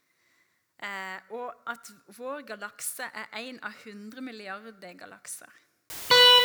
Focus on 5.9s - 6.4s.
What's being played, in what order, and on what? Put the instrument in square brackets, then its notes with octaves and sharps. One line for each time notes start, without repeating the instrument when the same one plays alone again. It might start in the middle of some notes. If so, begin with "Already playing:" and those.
[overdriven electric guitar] B4